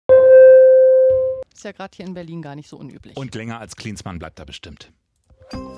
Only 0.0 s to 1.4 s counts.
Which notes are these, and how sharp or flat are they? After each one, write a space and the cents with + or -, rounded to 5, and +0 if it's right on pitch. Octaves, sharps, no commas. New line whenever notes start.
C5 -10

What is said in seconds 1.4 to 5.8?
Ist ja gerade hier in Berlin gar nicht so unüblich. Und länger als Klinsmann bleibt er bestimmt.